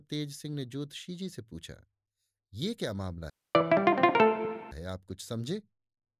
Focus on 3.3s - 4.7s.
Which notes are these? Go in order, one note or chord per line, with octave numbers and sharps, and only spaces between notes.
E3 D5
E4
G3
F4
C4
F4
A#4
A3 A4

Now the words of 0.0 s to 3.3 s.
तेज सिंह ने ज्योतिषी जी से पूछा, ये क्या मामला